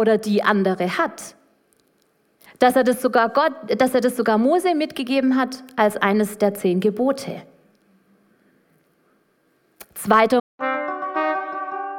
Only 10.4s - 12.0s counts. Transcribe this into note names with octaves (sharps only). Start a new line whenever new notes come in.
C4 D4
D4
F#4
F#4
D#4 F#4
F#4
F#4
G4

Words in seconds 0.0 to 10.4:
oder die andere hat. Dass er das sogar Gott, dass er das sogar Mose mitgegeben hat als eines der zehn Gebote. 2.